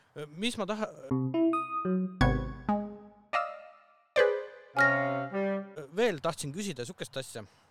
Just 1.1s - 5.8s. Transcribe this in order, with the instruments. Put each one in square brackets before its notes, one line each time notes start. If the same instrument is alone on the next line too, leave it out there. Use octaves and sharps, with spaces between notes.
[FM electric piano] C3
E4
D#6
F#3
[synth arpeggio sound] G#1 C3 B3 C#6 G#6
G#3
D5 D#5 F5 E6
G#4 B4 C5 D5
[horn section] C3 C#4 F5 [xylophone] G#5 F6 A#6
[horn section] G3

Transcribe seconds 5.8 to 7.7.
veel tahtsin küsida niisugust asja.